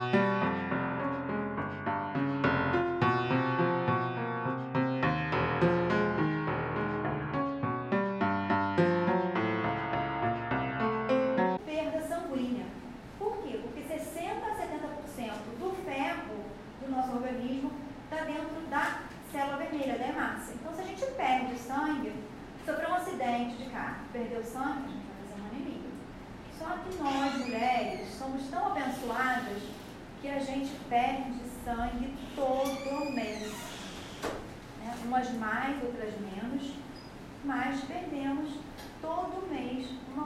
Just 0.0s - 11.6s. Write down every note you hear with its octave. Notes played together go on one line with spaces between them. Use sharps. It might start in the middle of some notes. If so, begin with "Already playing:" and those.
Already playing: B2
G3
F2
F1
C#4
G#3
G1
G2
C#3
F1
F4
B2
C3
F3
B2
A#3
C3
C3
D#2
E1
F3
G#3
D#3
E1
G#3
D2
C#4
B2
G3
G2
G2
F3
F#3
A2
C#2
C#2
A#2
C2
A3
C4
F#3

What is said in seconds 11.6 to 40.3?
perda sanguínea. Por quê? Porque 60 a 70% do ferro do nosso organismo está dentro da célula vermelha, da hemácia. Então, se a gente perde sangue, sofreu um acidente de carro, perdeu sangue, a gente vai fazer uma anemia. Só que nós, mulheres, somos tão abençoadas que a gente perde sangue todo mês. Né? Umas mais, outras menos, mas perdemos todo mês uma